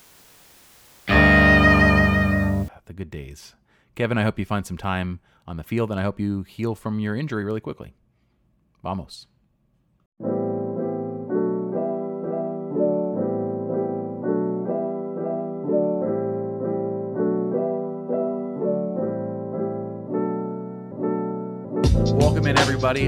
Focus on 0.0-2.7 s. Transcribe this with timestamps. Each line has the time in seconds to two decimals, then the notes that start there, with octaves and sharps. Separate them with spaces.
1.09 D2 G2 D#5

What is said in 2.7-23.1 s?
the good days. Kevin, I hope you find some time on the field, and I hope you heal from your injury really quickly. Vamos. Welcome in, everybody.